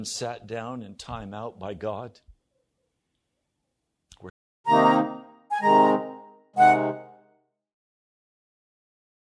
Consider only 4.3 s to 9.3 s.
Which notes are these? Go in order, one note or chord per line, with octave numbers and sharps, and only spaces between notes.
C3 D#3 A#3 D#4 A#5
G#5
C3 D#3 G#3 A#5
C3 D#3 G#3 F#5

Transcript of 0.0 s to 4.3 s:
sat down in time out by God? Where